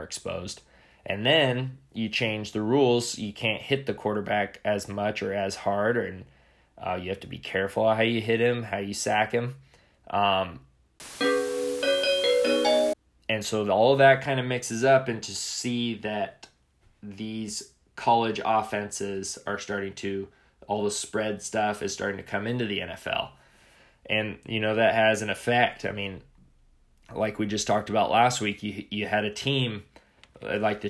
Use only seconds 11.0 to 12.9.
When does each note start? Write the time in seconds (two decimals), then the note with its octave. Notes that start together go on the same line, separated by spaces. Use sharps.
11.21 C#4 G#4 B4
11.82 C#4 F#4 C#5
12.04 C#5
12.24 B4
12.44 B3 D#4 G#4 C#5
12.65 D#5 G#5